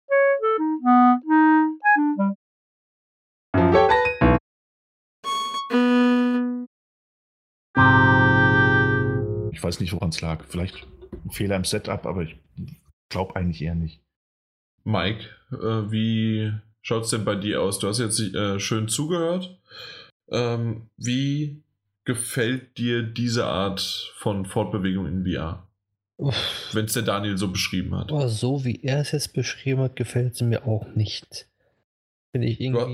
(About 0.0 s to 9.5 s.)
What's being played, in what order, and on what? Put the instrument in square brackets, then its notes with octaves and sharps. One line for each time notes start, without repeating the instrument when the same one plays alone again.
[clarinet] C#5
A4
D#4
B3
D#4
G#5
D4
G3
[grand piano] F#2 F3
G4 A4 C#5 G5
B4 A5 A#6
D#7
B1 E3
[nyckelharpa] C#6
B3
[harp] A#1 G#2 A#5 [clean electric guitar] C3 [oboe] G4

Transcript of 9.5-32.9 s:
Ich weiß nicht, woran es lag. Vielleicht ein Fehler im Setup, aber ich glaube eigentlich eher nicht. Mike, äh, wie schaut es denn bei dir aus? Du hast jetzt äh, schön zugehört. Ähm, wie gefällt dir diese Art von Fortbewegung in VR? Wenn es der Daniel so beschrieben hat. Aber so wie er es jetzt beschrieben hat, gefällt es mir auch nicht. Finde ich irgendwie.